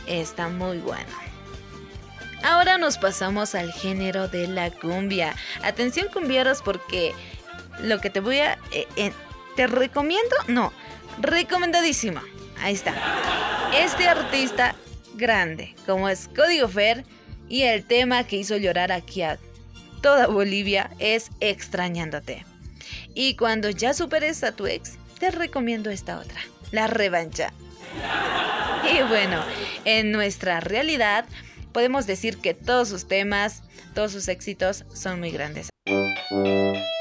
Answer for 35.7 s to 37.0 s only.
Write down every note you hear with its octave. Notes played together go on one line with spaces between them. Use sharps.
G2 G5
F#5
G2
E5
E5